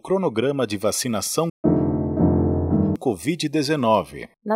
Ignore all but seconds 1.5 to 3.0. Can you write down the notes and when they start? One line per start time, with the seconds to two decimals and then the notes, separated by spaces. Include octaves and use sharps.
1.64 F1 F2 D3 A3 D#4
2.17 F1 F2 D3 A3 D#4
2.71 G2 D#3 A3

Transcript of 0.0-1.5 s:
cronograma de vacinação